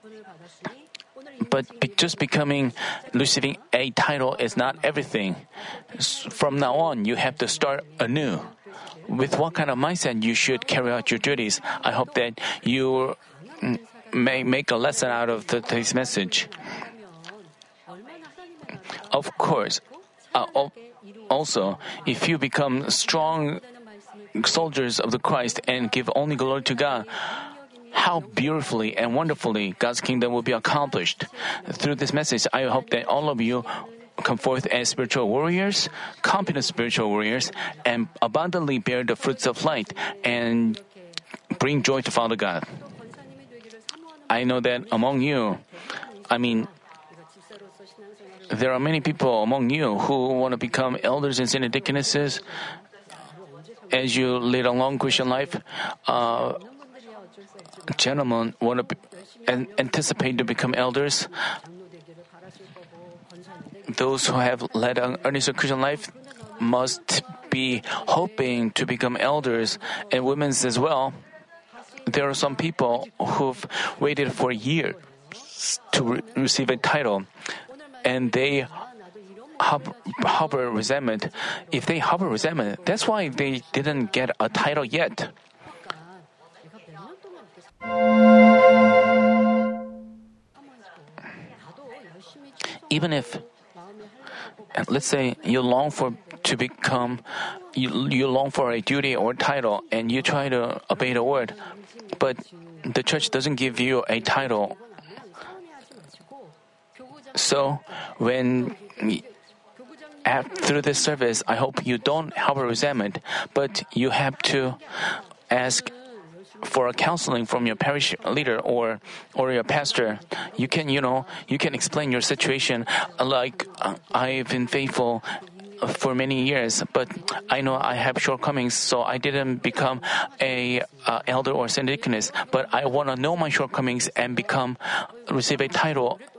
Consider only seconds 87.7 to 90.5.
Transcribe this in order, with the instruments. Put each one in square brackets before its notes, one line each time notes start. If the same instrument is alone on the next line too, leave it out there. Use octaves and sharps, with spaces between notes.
[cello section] A3 C5 F5